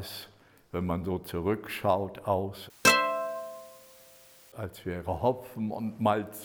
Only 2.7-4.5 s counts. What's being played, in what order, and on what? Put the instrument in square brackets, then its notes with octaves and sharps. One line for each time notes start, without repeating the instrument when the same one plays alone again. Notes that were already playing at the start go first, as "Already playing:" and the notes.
[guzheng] C5 E5 C6